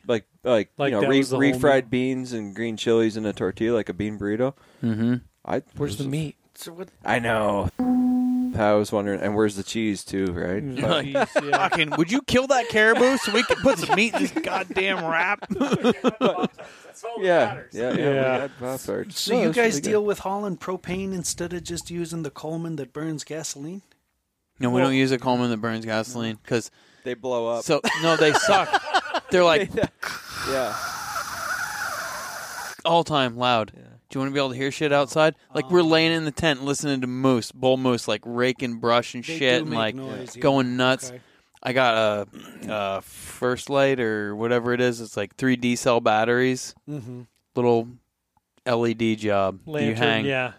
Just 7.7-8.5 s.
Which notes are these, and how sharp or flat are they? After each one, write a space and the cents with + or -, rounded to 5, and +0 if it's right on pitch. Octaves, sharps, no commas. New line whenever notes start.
B3 +25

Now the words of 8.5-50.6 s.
I was wondering, and where's the cheese too? Right? But- Jeez, yeah. Fucking, would you kill that caribou so we can put some meat in this goddamn wrap? yeah, yeah, yeah, We Yeah. had Pop-Tarts. So No, you guys really good. deal with hauling propane instead of just using the Coleman that burns gasoline? No, we don't use a Coleman that burns gasoline because They blow up. so no, they suck. They're like yeah, all time loud. Do you want to be able to hear shit outside? Like we're laying in the tent listening to moose, bull moose, like raking brush and They shit, do and make like noise, yeah. going nuts. Okay. I got a, a first light or whatever it is. It's like three D cell batteries, Mm-hmm. little LED job. you Lantern, hang yeah.